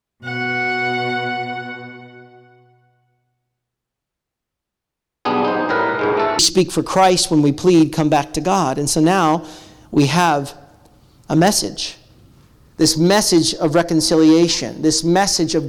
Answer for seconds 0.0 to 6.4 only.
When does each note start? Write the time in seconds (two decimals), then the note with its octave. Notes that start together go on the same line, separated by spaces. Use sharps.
0.24 B2 F#5
5.25 B1 G3 B3 D4 G#4
5.45 D#4 C5
5.69 A2 G3 A#4 B4
5.99 C#2 G#2 G#3
6.17 A3 A4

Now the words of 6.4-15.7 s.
speak for Christ when we plead, come back to God. And so now we have a message. This message of reconciliation, this message of